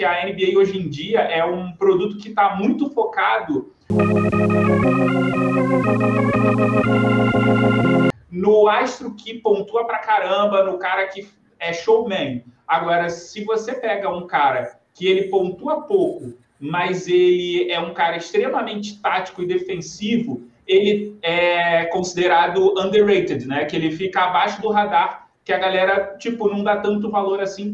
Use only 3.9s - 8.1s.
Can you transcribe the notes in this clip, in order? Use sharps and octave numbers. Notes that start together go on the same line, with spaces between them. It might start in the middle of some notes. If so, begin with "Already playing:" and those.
Already playing: G#2 F3 G#3
D#5
D#5
G#2 F3 G#3 D#5
D#5
C#5
C3 F#3 C4 D#5
F5
C3 F#3 C4 D#5
C5
A#2 G#3 C4 D#5
D#5
C#5
A#2 G#3 C4 D#5
D#5
A#2 G#3 C4 F5
A#2 G#3 C4
C3 F3 G#3 C4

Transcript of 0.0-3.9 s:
a NBA hoje em dia é um produto que está muito focado